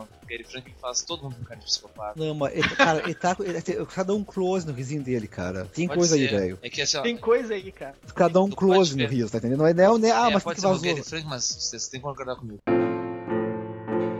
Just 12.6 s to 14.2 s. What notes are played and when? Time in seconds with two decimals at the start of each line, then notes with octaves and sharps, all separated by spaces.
12.67 A2 F3 C4 F4
13.27 A2 F3
13.88 A2 F3